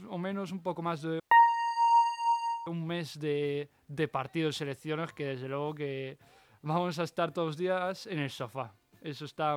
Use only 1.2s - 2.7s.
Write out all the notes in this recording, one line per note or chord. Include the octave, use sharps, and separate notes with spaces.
A#5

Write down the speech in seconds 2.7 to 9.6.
un mes de, de partidos selecciones que desde luego que vamos a estar todos los días en el sofá. Eso está